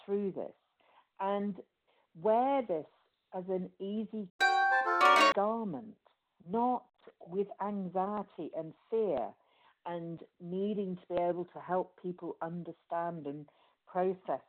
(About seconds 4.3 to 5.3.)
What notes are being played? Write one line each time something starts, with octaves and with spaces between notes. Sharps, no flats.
F#4 G5
C5 A5
F4 A4
C#4 F#4 A#4 D5
A3 D#4 C#5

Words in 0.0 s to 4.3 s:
through this and wear this as an easy